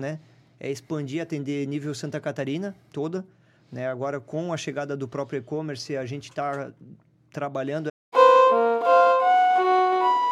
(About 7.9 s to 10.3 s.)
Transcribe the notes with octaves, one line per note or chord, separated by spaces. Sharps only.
B4 C5
A#3
C5 F5
F#5
F#4
B5